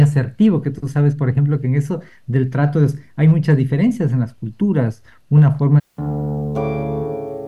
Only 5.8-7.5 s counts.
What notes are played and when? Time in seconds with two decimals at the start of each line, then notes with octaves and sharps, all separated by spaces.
5.98 D2
6.55 A2 C#3 D6